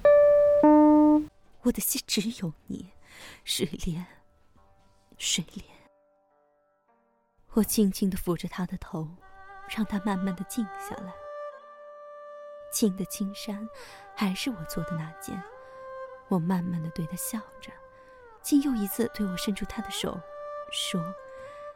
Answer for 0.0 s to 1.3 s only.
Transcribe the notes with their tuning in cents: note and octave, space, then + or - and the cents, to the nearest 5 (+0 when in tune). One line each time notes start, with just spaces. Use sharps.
D5 -10
D4 +45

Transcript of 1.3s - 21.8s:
我的心只有你，水莲，水莲。”我轻轻的抚着他的头，让他慢慢的静下来。青的青衫，还是我做的那件。我慢慢的对他笑着，竟又一次对我伸出他的手，说